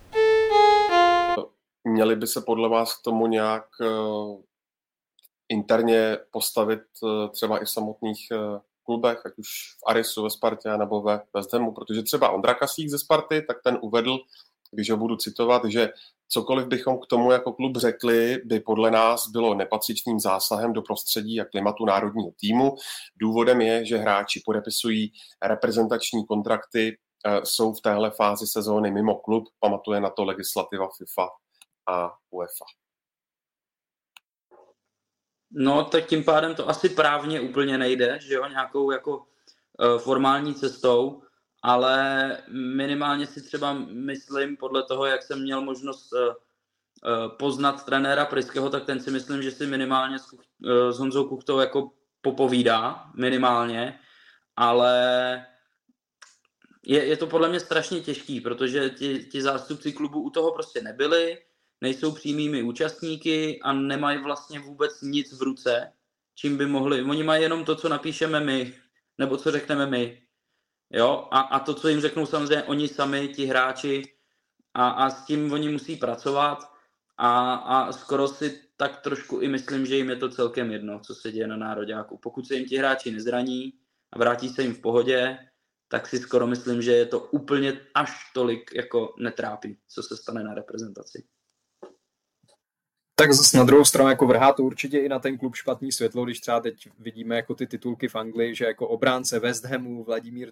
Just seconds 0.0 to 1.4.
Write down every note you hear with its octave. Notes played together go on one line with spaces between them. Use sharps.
A4
G#4
F4